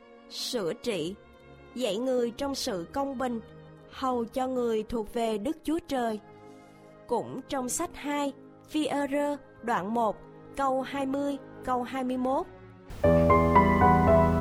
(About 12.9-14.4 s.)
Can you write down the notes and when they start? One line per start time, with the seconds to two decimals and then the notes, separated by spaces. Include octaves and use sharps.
13.04 E2 D5
13.29 E2 C6
13.55 G3 B5
13.81 E2 F#5
14.07 E2 E5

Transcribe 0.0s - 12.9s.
sửa trị, dạy người trong sự công bình, hầu cho người thuộc về Đức Chúa Trời. Cũng trong sách 2, phi ơ đoạn 1, câu 20, câu 21.